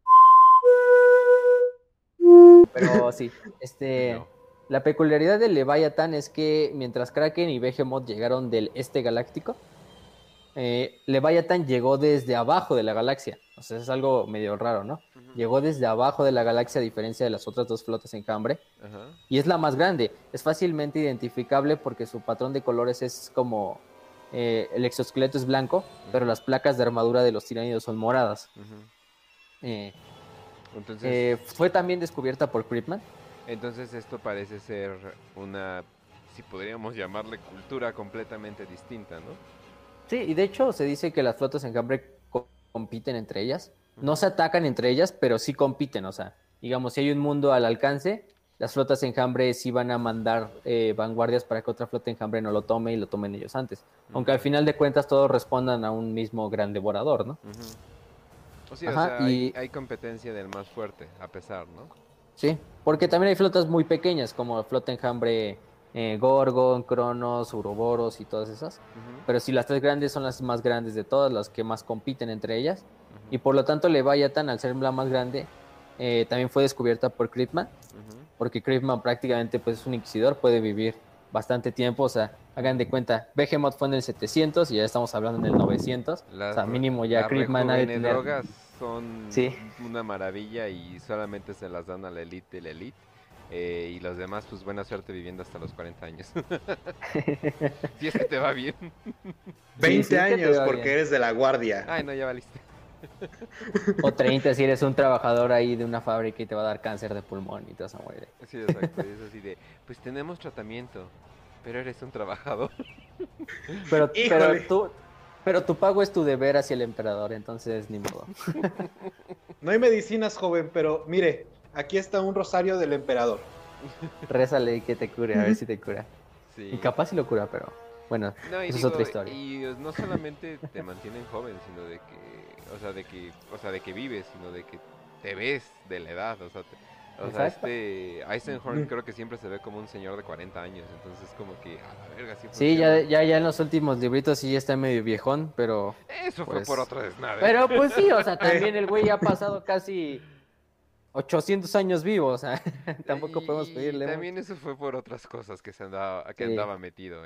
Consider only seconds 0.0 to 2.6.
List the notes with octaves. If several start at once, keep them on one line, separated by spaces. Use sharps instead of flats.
C6
B4
F4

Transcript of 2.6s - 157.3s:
Pero sí, este. La peculiaridad de Leviathan es que mientras Kraken y Behemoth llegaron del este galáctico, eh, Leviathan llegó desde abajo de la galaxia. O sea, es algo medio raro, ¿no? Llegó desde abajo de la galaxia a diferencia de las otras dos flotas en Cambre. Y es la más grande. Es fácilmente identificable porque su patrón de colores es como eh, el exoesqueleto es blanco, pero las placas de armadura de los tiránidos son moradas. Eh, entonces, eh, fue también descubierta por Creepman. Entonces esto parece ser una, si podríamos llamarle cultura completamente distinta, ¿no? Sí, y de hecho se dice que las flotas en Cambre compiten entre ellas. No se atacan entre ellas, pero sí compiten. O sea, digamos, si hay un mundo al alcance, las flotas enjambre sí van a mandar eh, vanguardias para que otra flota enjambre no lo tome y lo tomen ellos antes. Aunque al final de cuentas todos respondan a un mismo gran devorador, ¿no? O, sea, hay, competencia del más fuerte, a pesar, ¿no? Sí, porque también hay flotas muy pequeñas, como flota enjambre eh, Gorgon, Cronos, Uroboros y todas esas. Pero si las tres grandes son las más grandes de todas, las que más compiten entre ellas. Y por lo tanto Leviathan, al ser la más grande, eh, también fue descubierta por Critman porque Creepman prácticamente pues, es un inquisidor, puede vivir bastante tiempo, o sea, hagan de cuenta, Behemoth fue en el 700 y ya estamos hablando en el 900, o sea, mínimo ya Creepman ha de drogas son una maravilla y solamente se las dan a la elite de la elite. Eh, y los demás, pues buena suerte viviendo hasta los 40 años. si es que te va bien. 20 años porque eres de la guardia. Ay, no, ya valiste. O 30 si eres un trabajador ahí de una fábrica y te va a dar cáncer de pulmón y te vas a morir. Sí, exacto. Es así de, pues tenemos tratamiento, pero eres un trabajador. Pero, pero, tú, pero tu pago es tu deber hacia el emperador, entonces ni modo. No hay medicinas, joven, pero mire, aquí está un rosario del emperador. Rézale que te cure, a ver si te cura. Y capaz si lo cura, pero bueno, eso es otra historia. Y no solamente te mantienen joven, sino de que o sea, de que, o sea, de que vives, sino de que te ves de la edad, o sea, O sea, este Eisenhorn creo que siempre se ve como un señor de 40 años, entonces como que a la verga sí Sí, ya, ya, ya en los últimos libritos sí ya está medio viejón, pero... Eso fue pues, por otra desnave. Pero pues sí, o sea, también el güey ha pasado casi 800 años vivo, o sea, tampoco Y podemos pedirle También eso fue por otras cosas que se andaba, que Sí. andaba metido